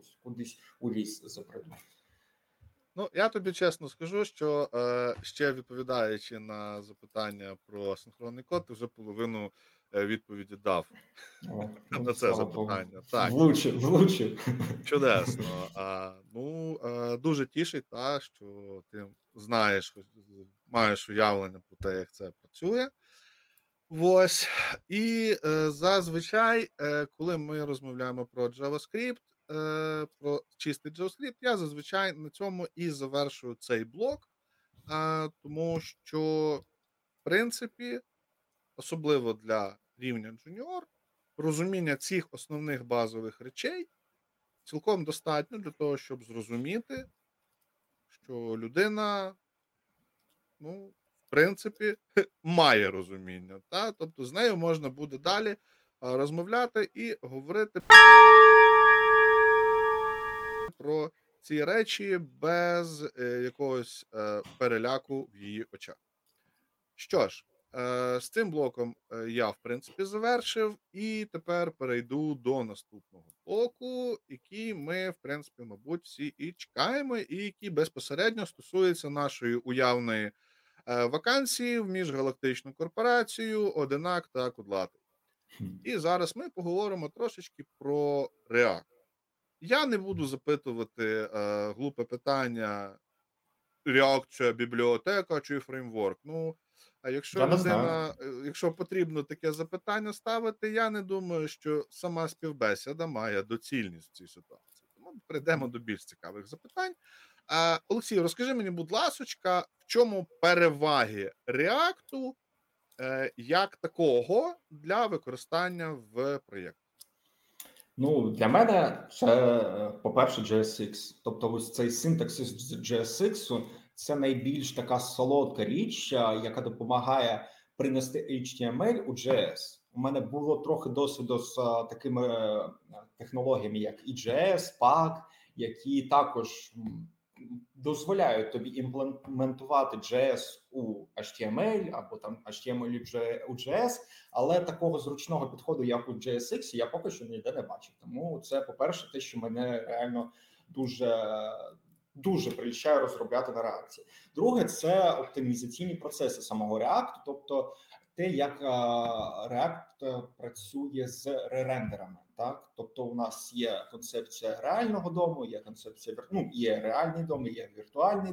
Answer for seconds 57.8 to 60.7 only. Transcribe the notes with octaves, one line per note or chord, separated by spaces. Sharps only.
A4 A#5 D6 G#6